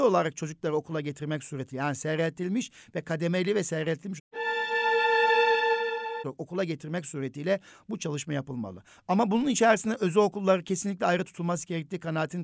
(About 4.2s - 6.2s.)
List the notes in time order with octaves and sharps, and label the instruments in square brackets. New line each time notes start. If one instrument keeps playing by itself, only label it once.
[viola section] A#4 A5